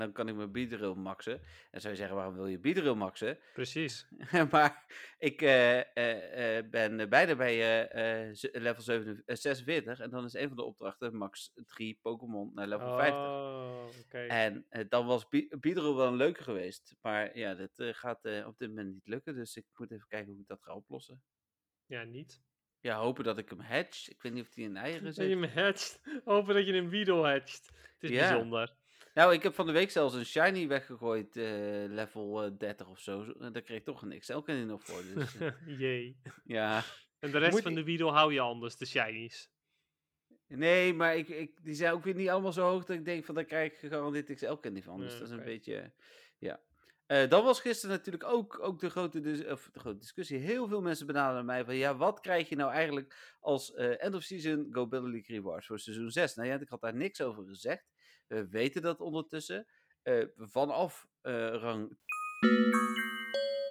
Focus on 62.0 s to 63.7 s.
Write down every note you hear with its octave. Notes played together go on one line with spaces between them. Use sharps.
D#6 D#7
A3 A#3 F#4 B4
C#6 D#6 E6 G6 G#6 C#7
G6 A#6 C7 F#7
C#5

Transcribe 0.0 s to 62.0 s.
dan kan ik mijn Beedrill maxen. En zou je zeggen, waarom wil je Beedrill maxen? Precies. maar ik eh, eh, eh, ben bijna bij level 7, eh, 46 en dan is een van de opdrachten max 3 Pokémon naar level 50. Oh, oké. En dan was Beedrill wel een leuke geweest. Maar ja, dat gaat op dit moment niet lukken. Dus ik moet even kijken hoe ik dat ga oplossen. Ja, niet. Ja, hopen dat ik hem hatch. Ik weet niet of hij in eieren Dat je zit. hem hatcht. Hopen dat je een Weedle hatcht. Het is bijzonder. Nou, ik heb van de week zelfs een shiny weggegooid, eh, level eh, 30 of zo. En daar kreeg ik toch een XL candy nog voor. Dus eh, Jee. ja. En de rest Moet van de Weedle hou je anders, de shinies. Nee, maar ik, ik, die zijn ook weer niet allemaal zo hoog dat ik denk van daar krijg ik gegarandeerd XL candy van. Dus dat is een beetje, ja. Eh, dan was gisteren natuurlijk ook, ook de, grote of de grote discussie. Heel veel mensen benaderden mij van, ja, wat krijg je nou eigenlijk als eh, end of season Go Battle League rewards voor seizoen 6? Nou ja, ik had daar niks over gezegd. We weten dat ondertussen. Eh, vanaf rang